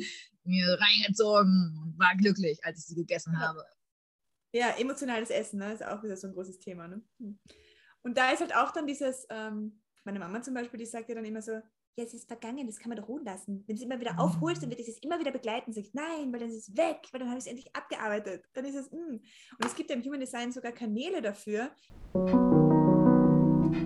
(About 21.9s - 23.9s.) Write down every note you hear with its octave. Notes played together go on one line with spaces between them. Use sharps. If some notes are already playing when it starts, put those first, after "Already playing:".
F#3
B3
D#3
D#4
F#3
B3
D#3
D#4
E3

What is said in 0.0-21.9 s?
mir reingezogen und war glücklich, als ich sie gegessen Ja. habe. Ja, emotionales Essen ne, ist auch wieder so ein großes Thema. Ne? Hm. Und da ist halt auch dann dieses, ähm, meine Mama zum Beispiel, die sagt ja dann immer so, ja, es ist vergangen, das kann man doch ruhen lassen. Wenn du es immer wieder aufholst, dann wird es immer wieder begleiten. Sag ich, nein, weil dann ist es weg, weil dann habe ich es endlich abgearbeitet. Dann ist es, mm. Und es gibt ja im Human Design sogar Kanäle dafür,